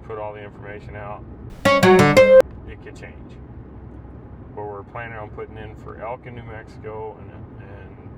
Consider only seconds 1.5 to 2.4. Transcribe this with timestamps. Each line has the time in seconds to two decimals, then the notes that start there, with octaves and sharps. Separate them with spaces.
1.65 C#4
1.83 F#3
1.99 D3
2.17 C5